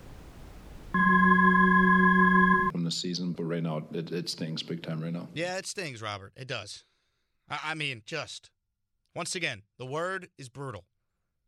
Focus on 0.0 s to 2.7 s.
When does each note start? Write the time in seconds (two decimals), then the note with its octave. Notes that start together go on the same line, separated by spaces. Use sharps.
0.94 F#3 C6 G#6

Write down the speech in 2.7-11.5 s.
from this season. But right now, it, it stings big time. Right now, yeah, it stings, Robert. It does. I, mean, just once again, the word is brutal.